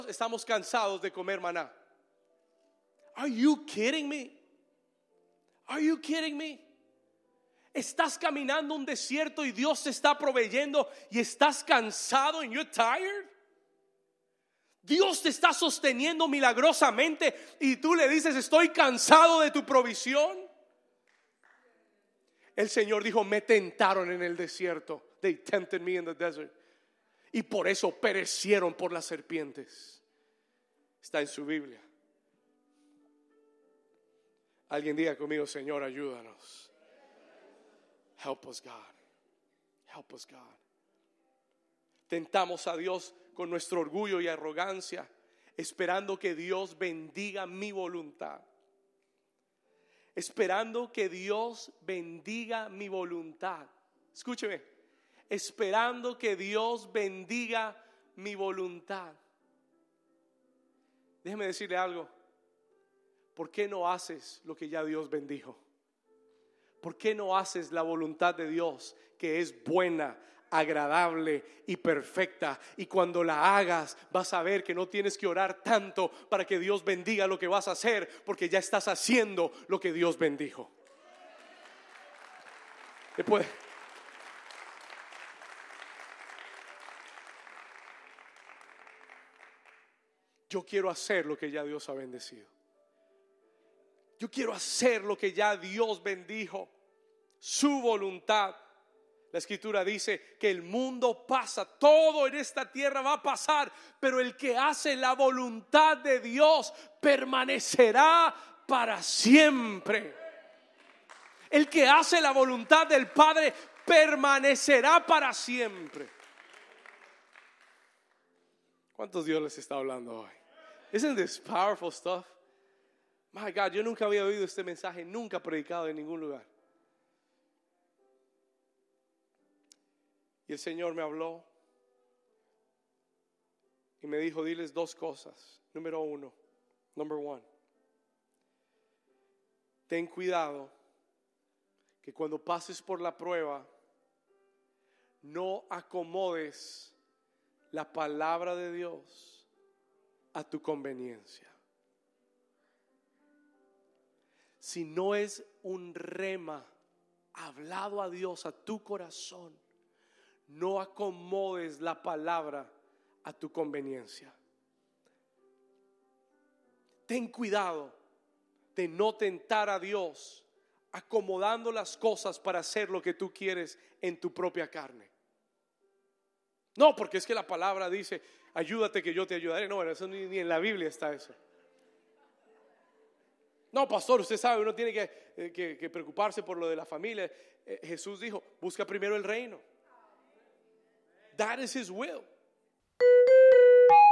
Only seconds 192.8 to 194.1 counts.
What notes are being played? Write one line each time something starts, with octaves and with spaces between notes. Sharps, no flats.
B4
C5
B4
G#5